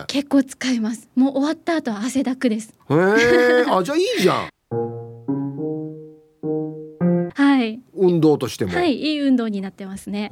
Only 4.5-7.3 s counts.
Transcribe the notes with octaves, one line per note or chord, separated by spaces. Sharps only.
A#2
C#3
D#3
D#3
F3